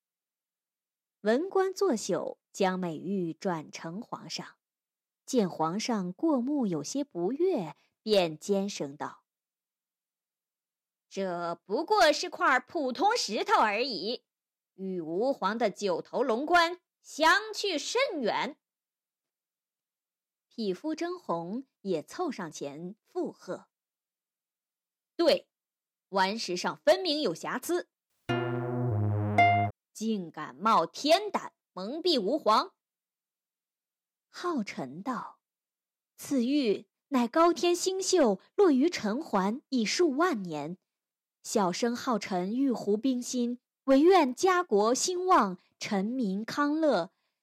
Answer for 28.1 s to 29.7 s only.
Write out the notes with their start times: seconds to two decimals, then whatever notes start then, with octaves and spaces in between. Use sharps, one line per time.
28.29 B2 F4
28.91 G#2
29.38 F5